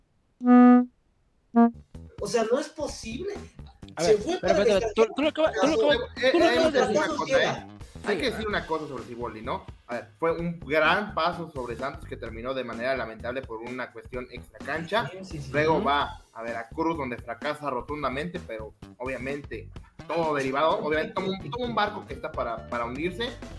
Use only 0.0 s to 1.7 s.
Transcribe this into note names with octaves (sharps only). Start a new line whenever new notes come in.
B3
A#3